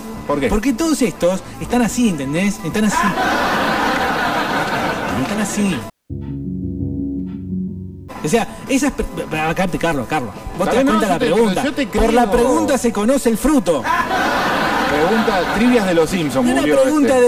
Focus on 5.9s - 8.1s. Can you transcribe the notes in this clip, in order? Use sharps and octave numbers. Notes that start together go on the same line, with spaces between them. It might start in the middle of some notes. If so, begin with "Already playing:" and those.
C#2
C#3
F#3
C#2
C#2
C#3
F#3
F#2
F#3
F#3